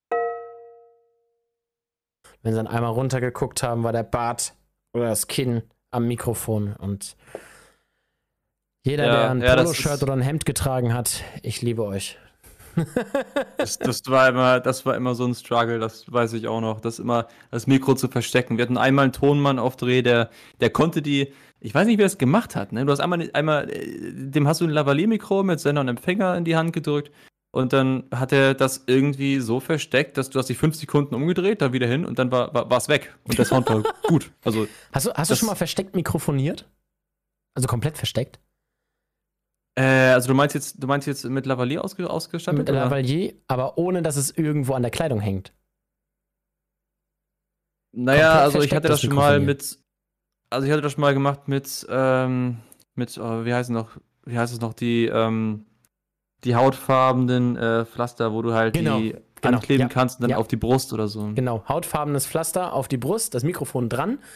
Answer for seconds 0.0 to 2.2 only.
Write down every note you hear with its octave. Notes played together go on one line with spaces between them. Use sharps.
A#4 F5